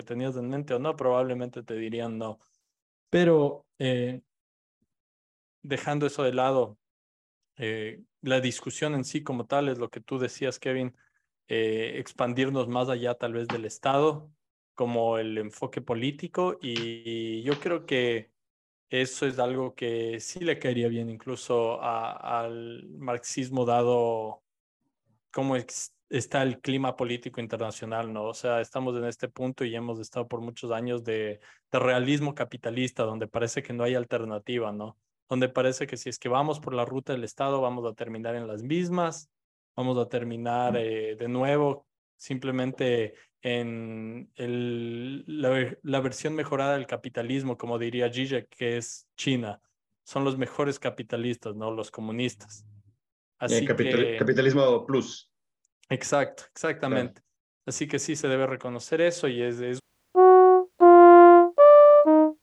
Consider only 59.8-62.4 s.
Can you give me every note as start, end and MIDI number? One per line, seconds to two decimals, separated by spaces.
60.16 60.60 66
60.82 61.45 65
61.59 62.01 74
62.06 62.28 63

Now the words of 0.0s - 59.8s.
tenías en mente o no? Probablemente te dirían no. Pero eh, dejando eso de lado, eh, la discusión en sí como tal es lo que tú decías, Kevin, eh, expandirnos más allá tal vez del Estado como el enfoque político y yo creo que eso es algo que sí le caería bien incluso al marxismo dado cómo está el clima político internacional, ¿no? O sea, estamos en este punto y hemos estado por muchos años de, de realismo capitalista, donde parece que no hay alternativa, ¿no? donde parece que si es que vamos por la ruta del Estado vamos a terminar en las mismas, vamos a terminar eh, de nuevo simplemente en el, la, versión mejorada del capitalismo, como diría Zizek, que es China. Son los mejores capitalistas, ¿no? Los comunistas. Así capitalismo plus. Exacto, exactamente. Así que sí se debe reconocer eso y es, es